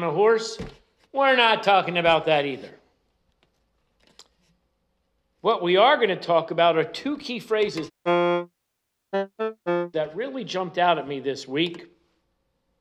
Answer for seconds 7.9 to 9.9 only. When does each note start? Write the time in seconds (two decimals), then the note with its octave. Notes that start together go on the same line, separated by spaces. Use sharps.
8.06 F3
9.13 G3
9.39 A3
9.67 F3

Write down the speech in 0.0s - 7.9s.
a horse. We're not talking about that either. What we are going to talk about are two key phrases